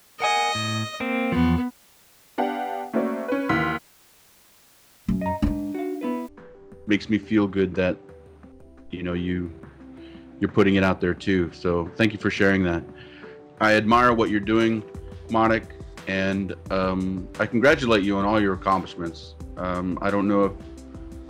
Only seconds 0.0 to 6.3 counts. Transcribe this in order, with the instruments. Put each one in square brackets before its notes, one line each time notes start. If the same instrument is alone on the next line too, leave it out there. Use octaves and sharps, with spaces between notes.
[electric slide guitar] A#4 F#5 G#5 [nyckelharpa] D#5
[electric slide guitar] A2
A#3 C4
[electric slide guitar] E2 F3 [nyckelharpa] B3
[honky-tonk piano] B3 D4 G4 F5 F#5 A5
A3 A#3 C#4 F#4 C5 D5
C#4 B4
D#2 E3 C6 F6 B6
[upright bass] F#2
[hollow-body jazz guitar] D#5 A#5
[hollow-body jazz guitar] G#2 [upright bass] D4 D#4
[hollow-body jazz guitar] F#4 F5
B3 E4 B4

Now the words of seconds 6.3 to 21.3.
makes me feel good that, you know, you, you're putting it out there too. So thank you for sharing that. I admire what you're doing, Marek and um, I congratulate you on all your accomplishments. Um, I don't know if